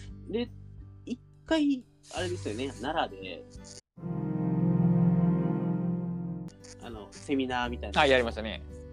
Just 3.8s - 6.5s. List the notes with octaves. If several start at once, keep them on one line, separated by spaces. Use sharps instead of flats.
C2 D#3 F3